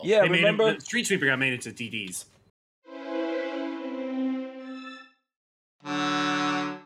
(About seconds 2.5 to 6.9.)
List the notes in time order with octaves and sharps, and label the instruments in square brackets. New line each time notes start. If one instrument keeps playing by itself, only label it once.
[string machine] C#4 E4 B4 C5
C4
E6 A6
[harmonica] D3 F#3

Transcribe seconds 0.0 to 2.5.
Yeah, They made him- remember? the Street Sweeper got made into DDs.